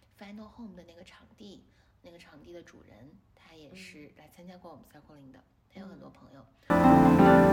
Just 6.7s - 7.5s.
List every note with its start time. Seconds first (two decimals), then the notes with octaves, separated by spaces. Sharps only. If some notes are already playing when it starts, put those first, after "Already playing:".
Already playing: F2 A3 D4 E4
6.84 C4
6.90 D3
7.05 C4
7.19 G3
7.25 D4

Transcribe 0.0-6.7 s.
final home 的那个场地。那个场地的主人，他也是来参加过我们 circling 的，他有很多朋友，